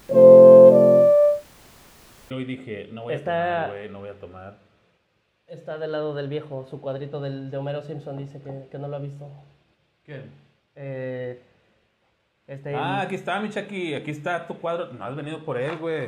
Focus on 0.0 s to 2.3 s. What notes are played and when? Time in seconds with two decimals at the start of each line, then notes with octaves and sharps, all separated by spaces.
0.11 C3 F3 A3 C5
0.71 D5